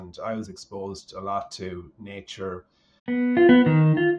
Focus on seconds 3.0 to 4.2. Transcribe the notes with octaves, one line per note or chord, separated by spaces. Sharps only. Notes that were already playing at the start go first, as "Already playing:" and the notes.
B3
F4
B3
D#3
F4